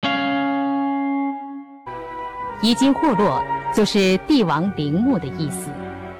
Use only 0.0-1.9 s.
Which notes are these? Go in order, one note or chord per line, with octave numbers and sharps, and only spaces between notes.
C#4 F5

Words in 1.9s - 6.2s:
伊金霍洛就是帝王陵墓的意思。